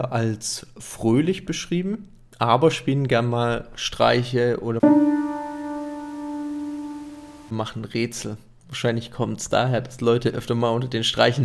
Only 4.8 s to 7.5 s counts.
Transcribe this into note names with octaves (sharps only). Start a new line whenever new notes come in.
D4 D#4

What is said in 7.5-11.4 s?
machen Rätsel. Wahrscheinlich kommt es daher, dass Leute öfter mal unter den Streichen